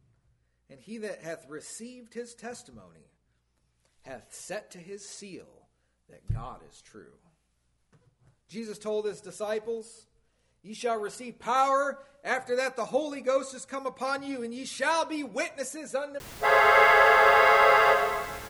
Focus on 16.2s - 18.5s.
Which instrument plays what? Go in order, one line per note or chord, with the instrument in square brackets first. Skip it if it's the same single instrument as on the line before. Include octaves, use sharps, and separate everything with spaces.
[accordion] G#4 A4 C5 C#5 E5 F5